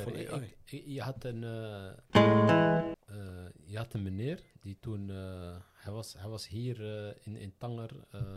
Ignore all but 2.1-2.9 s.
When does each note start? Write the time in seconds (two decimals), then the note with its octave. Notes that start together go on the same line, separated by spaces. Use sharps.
2.15 A2 G#3
2.49 E3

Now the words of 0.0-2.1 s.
van Ik- AI. ik- ik- je, had een,